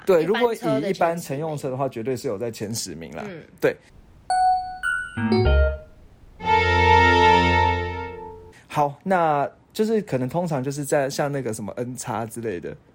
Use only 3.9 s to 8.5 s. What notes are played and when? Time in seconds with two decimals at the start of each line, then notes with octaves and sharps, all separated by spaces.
4.30 F#5
4.83 F6 F#6
5.17 A2 A#3
5.32 F#4
5.45 C#2 A#4 D#5
6.43 F2 A4 A#4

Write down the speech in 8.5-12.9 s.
好，那就是可能通常就是在像那个什么 N 叉之类的。